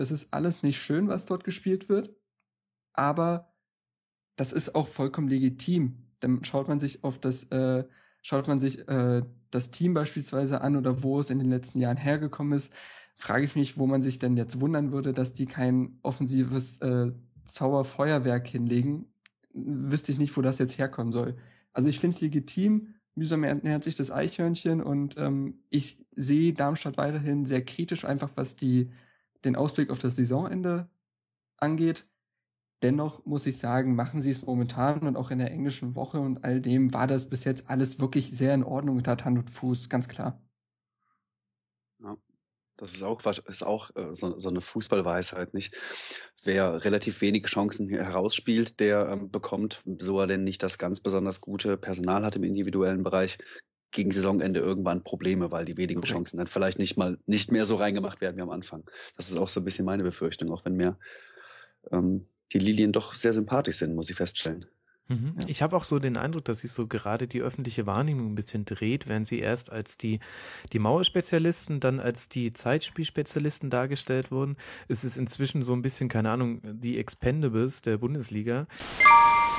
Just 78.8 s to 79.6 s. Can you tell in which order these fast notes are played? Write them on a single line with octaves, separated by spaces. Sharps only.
C7 G#6 D6 D7 A#5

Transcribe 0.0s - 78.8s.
Das ist alles nicht schön, was dort gespielt wird, aber das ist auch vollkommen legitim. Dann schaut man sich auf das, äh, schaut man sich äh, das Team beispielsweise an oder wo es in den letzten Jahren hergekommen ist, frage ich mich, wo man sich denn jetzt wundern würde, dass die kein offensives äh, Zauberfeuerwerk hinlegen. Wüsste ich nicht, wo das jetzt herkommen soll. Also ich finde es legitim, mühsam ernährt sich das Eichhörnchen und ähm, ich sehe Darmstadt weiterhin sehr kritisch, einfach was die den Ausblick auf das Saisonende angeht. Dennoch muss ich sagen, machen sie es momentan und auch in der englischen Woche und all dem war das bis jetzt alles wirklich sehr in Ordnung mit Hand und Fuß, ganz klar. Das ist auch, ist auch äh, so, so eine Fußballweisheit, nicht? Wer relativ wenig Chancen herausspielt, der ähm, bekommt, so er denn nicht das ganz besonders gute Personal hat im individuellen Bereich, gegen Saisonende irgendwann Probleme, weil die wenigen. Chancen dann vielleicht nicht mal nicht mehr so reingemacht werden wie am Anfang. Das ist auch so ein bisschen meine Befürchtung, auch wenn mir ähm, die Lilien doch sehr sympathisch sind, muss ich feststellen. Mhm. Ja. Ich habe auch so den Eindruck, dass sich so gerade die öffentliche Wahrnehmung ein bisschen dreht, während sie erst als die, die Mauerspezialisten, dann als die Zeitspielspezialisten dargestellt wurden. Es ist inzwischen so ein bisschen, keine Ahnung, die Expendables der Bundesliga.